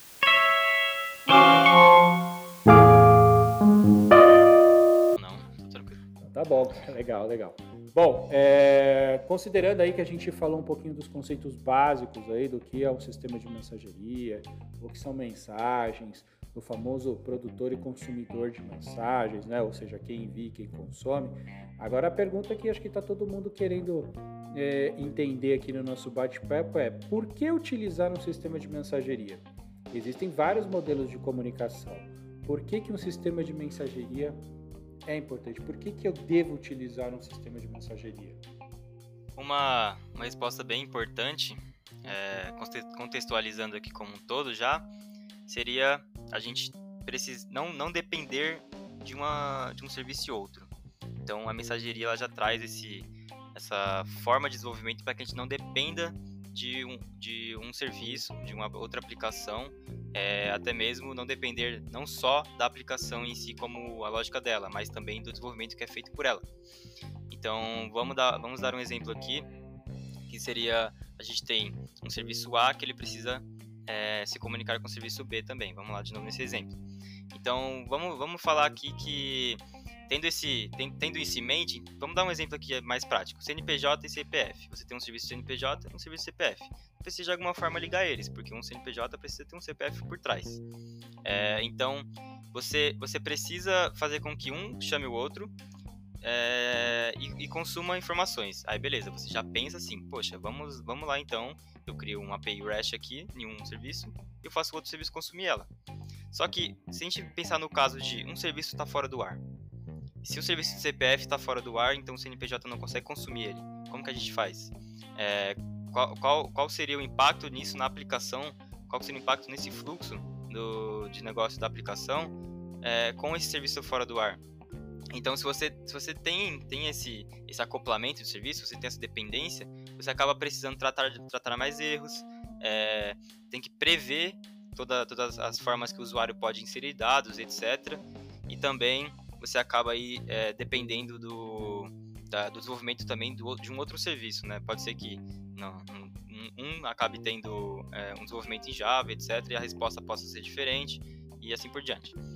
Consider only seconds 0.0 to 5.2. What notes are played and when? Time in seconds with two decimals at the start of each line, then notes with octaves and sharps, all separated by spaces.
0.23 C#5 E5
1.29 E3 C#4 F#4 C5 F5 D6
1.66 F3 C#6
2.66 E2 A2 G#4 F5 D6
3.61 G#3
3.84 G#2
4.11 F4 D5 D#5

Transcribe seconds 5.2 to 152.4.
não, tô tranquilo. Então, tá bom, legal, legal. Bom, é, considerando aí que a gente falou um pouquinho dos conceitos básicos aí do que é um sistema de mensageria, o que são mensagens, do famoso produtor e consumidor de mensagens, né? Ou seja, quem envia quem consome. Agora a pergunta que acho que está todo mundo querendo é, entender aqui no nosso bate-papo é por que utilizar um sistema de mensageria? Existem vários modelos de comunicação. Por que, que um sistema de mensageria é importante? Por que, que eu devo utilizar um sistema de mensageria? Uma, uma resposta bem importante, é, contextualizando aqui como um todo já, seria a gente precisa não, não depender de, uma, de um serviço e outro. Então a mensageria ela já traz esse, essa forma de desenvolvimento para que a gente não dependa de um, de um serviço, de uma outra aplicação, é, até mesmo não depender não só da aplicação em si como a lógica dela, mas também do desenvolvimento que é feito por ela. Então vamos dar, vamos dar um exemplo aqui, que seria a gente tem um serviço A que ele precisa é, se comunicar com o serviço B também. Vamos lá de novo nesse exemplo. Então vamos, vamos falar aqui que Tendo, esse, tendo isso em mente, vamos dar um exemplo aqui mais prático: CNPJ e CPF. Você tem um serviço CNPJ e um serviço CPF. Precisa de alguma forma ligar eles, porque um CNPJ precisa ter um CPF por trás. É, então, você, você precisa fazer com que um chame o outro é, e, e, consuma informações. Aí beleza, você já pensa assim, poxa, vamos, vamos lá então, eu crio uma API REST aqui em um serviço e eu faço outro serviço consumir ela. Só que, se a gente pensar no caso de um serviço está fora do ar, se o serviço de CPF está fora do ar, então o CNPJ não consegue consumir ele. Como que a gente faz? É, qual, qual, qual, seria o impacto nisso na aplicação? Qual seria o impacto nesse fluxo do, de negócio da aplicação é, com esse serviço fora do ar? Então, se você, se você tem, tem esse, esse acoplamento de serviço, você tem essa dependência, você acaba precisando tratar, tratar mais erros, é, tem que prever toda, todas as formas que o usuário pode inserir dados, etc. E também você acaba aí é, dependendo do, da, do desenvolvimento também do, de um outro serviço, né? Pode ser que não, um, um acabe tendo é, um desenvolvimento em Java, etc., e a resposta possa ser diferente e assim por diante.